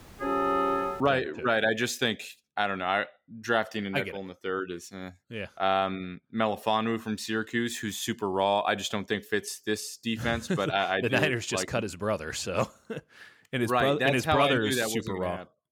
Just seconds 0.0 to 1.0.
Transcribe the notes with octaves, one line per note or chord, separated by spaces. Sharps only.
C3 F#3 C#4 F4 G#4 A4